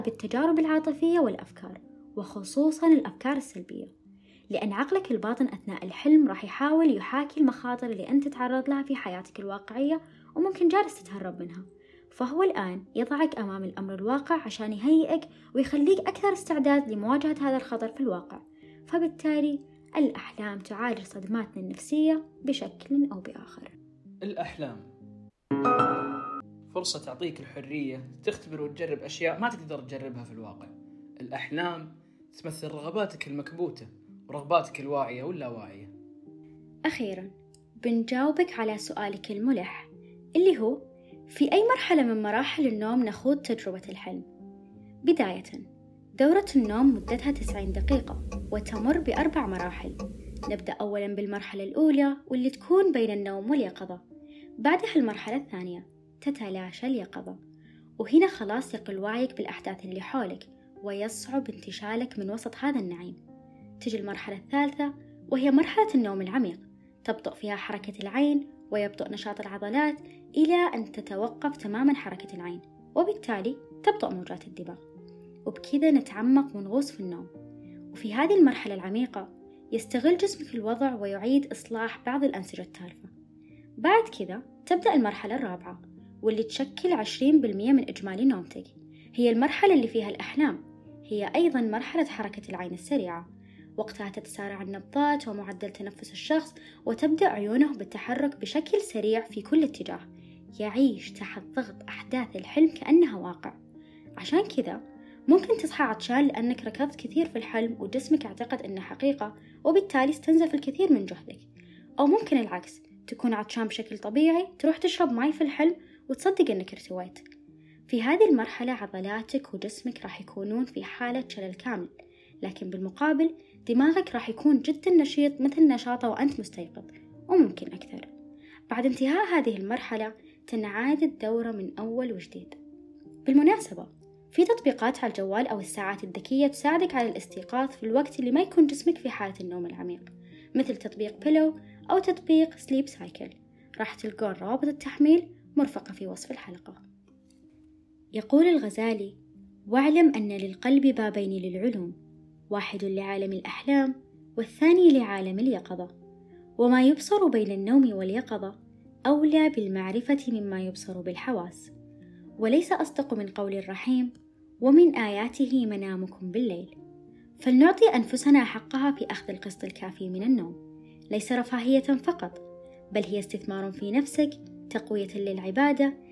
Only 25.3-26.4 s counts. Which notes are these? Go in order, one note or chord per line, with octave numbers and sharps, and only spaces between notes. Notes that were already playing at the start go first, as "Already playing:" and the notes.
C#3
B3 D#6
C#3 E6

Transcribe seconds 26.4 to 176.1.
فرصة تعطيك الحرية تختبر وتجرب أشياء ما تقدر تجربها في الواقع. الأحلام تمثل رغباتك المكبوتة ورغباتك الواعية واللاواعية أخيرا بنجاوبك على سؤالك الملح اللي هو في أي مرحلة من مراحل النوم نخوض تجربة الحلم؟ بداية دورة النوم مدتها 90 دقيقة وتمر بأربع مراحل. نبدأ أولا بالمرحلة الأولى واللي تكون بين النوم واليقظة. بعدها المرحلة الثانية. تتلاشى اليقظة وهنا خلاص يقل وعيك بالأحداث اللي حولك ويصعب انتشالك من وسط هذا النعيم. تجي المرحلة الثالثة وهي مرحلة النوم العميق. تبطأ فيها حركة العين ويبطأ نشاط العضلات إلى أن تتوقف تماما حركة العين. وبالتالي تبطأ موجات الدماغ. وبكذا نتعمق ونغوص في النوم. وفي هذه المرحلة العميقة يستغل جسمك الوضع ويعيد إصلاح بعض الأنسجة التالفة. بعد كذا تبدأ المرحلة الرابعة. واللي تشكل عشرين بالمية من إجمالي نومتك. هي المرحلة اللي فيها الأحلام. هي أيضا مرحلة حركة العين السريعة. وقتها تتسارع النبضات ومعدل تنفس الشخص وتبدأ عيونه بالتحرك بشكل سريع في كل اتجاه. يعيش تحت ضغط أحداث الحلم كأنها واقع. عشان كذا ممكن تصحى عطشان لأنك ركضت كثير في الحلم وجسمك اعتقد إنه حقيقة وبالتالي استنزف الكثير من جهدك. أو ممكن العكس تكون عطشان بشكل طبيعي تروح تشرب ماي في الحلم وتصدق إنك ارتويت. في هذه المرحلة عضلاتك وجسمك راح يكونون في حالة شلل كامل لكن بالمقابل دماغك راح يكون جدا نشيط مثل نشاطه وأنت مستيقظ وممكن أكثر. بعد انتهاء هذه المرحلة تنعاد الدورة من أول وجديد. بالمناسبة في تطبيقات على الجوال أو الساعات الذكية تساعدك على الاستيقاظ في الوقت اللي ما يكون جسمك في حالة النوم العميق مثل تطبيق بيلو أو تطبيق سليب سايكل راح تلقون روابط التحميل مرفقة في وصف الحلقة. يقول الغزالي واعلم أن للقلب بابين للعلوم واحد لعالم الأحلام والثاني لعالم اليقظة. وما يبصر بين النوم واليقظة أولى بالمعرفة مما يبصر بالحواس. وليس أصدق من قول الرحيم ومن آياته منامكم بالليل. فلنعطي أنفسنا حقها في أخذ القسط الكافي من النوم. ليس رفاهية فقط بل هي استثمار في نفسك تقوية للعبادة